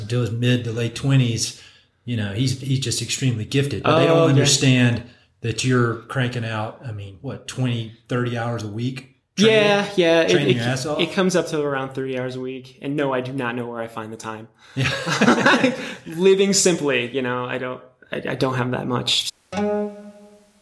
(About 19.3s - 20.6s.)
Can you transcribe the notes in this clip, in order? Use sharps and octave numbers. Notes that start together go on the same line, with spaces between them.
F#3
G#3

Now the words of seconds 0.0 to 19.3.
until his mid to late 20s. You know, he's, he's just extremely gifted, but they Oh, don't okay. understand that you're cranking out, I mean, what, 20, 30 hours a week? Training? Yeah, yeah. It, training it, your ass off? it comes up to around 30 hours a week. And no, I do not know where I find the time. Yeah. Living simply, you know, I don't. I, don't have that much,